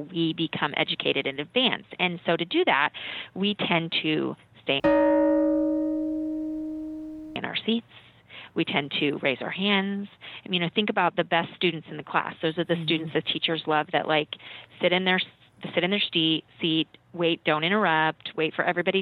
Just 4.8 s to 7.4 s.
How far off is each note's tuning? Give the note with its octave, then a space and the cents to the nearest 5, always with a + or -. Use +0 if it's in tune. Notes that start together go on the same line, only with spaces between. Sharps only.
D#4 +0 C#5 +45